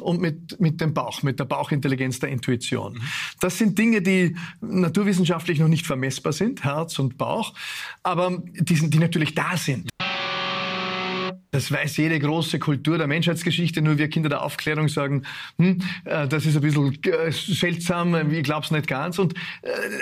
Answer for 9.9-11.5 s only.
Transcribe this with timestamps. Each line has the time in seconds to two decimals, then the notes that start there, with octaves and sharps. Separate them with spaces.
10.00 F#3 G4